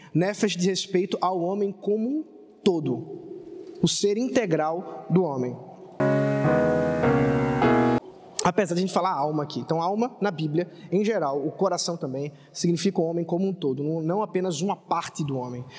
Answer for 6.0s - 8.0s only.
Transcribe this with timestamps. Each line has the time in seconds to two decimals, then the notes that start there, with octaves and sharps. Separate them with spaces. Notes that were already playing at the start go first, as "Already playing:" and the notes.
Already playing: C#3 G#3 C#4 F#4
6.44 E2 D#3 G#3 B3
7.03 C#2 B2 A#3 C#4
7.62 B2 A#3 E4 G#4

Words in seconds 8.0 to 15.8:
Apesar de a gente falar alma aqui. Então, alma, na Bíblia, em geral, o coração também, significa o homem como um todo, não apenas uma parte do homem.